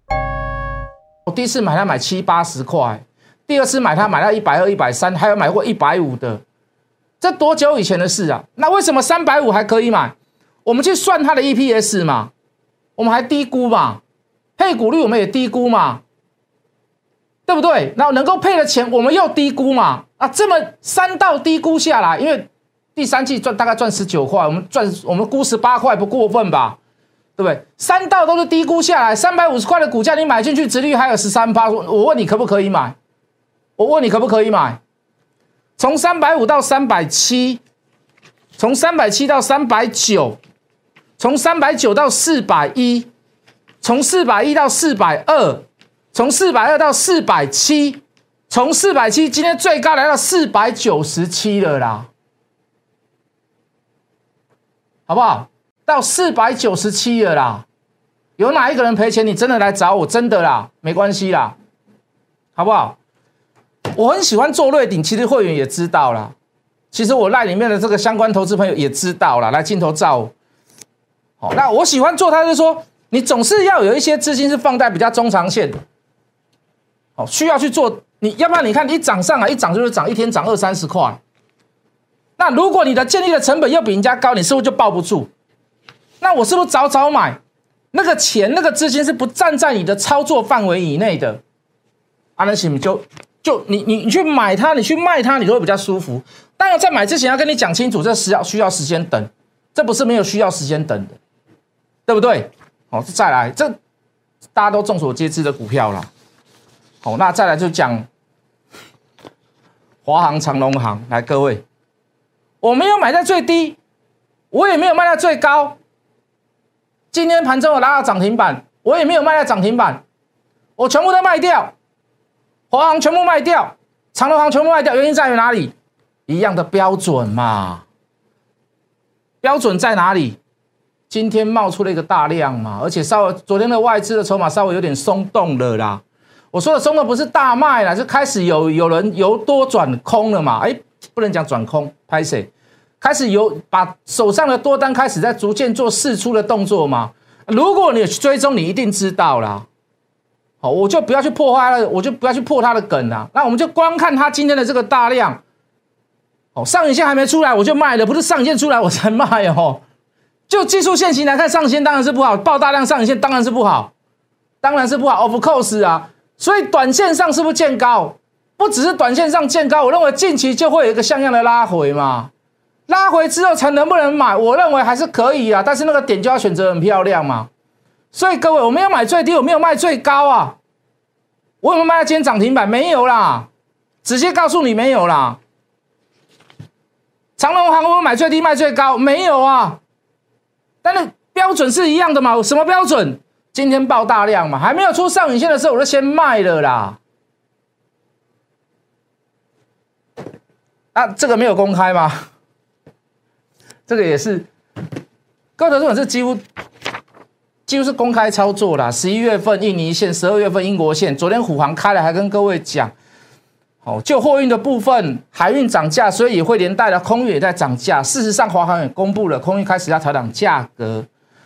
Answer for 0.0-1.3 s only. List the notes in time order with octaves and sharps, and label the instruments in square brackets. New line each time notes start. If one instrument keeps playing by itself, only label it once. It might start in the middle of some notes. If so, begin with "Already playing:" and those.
[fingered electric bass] G1 C3 [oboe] C#5 [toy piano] D#5 G5